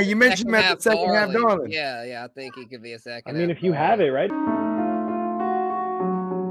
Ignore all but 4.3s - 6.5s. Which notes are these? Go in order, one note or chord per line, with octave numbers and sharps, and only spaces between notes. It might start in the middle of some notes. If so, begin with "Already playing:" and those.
Already playing: C#4 D#4
A3
F4
F4
F#4
F#4
F#3
F#3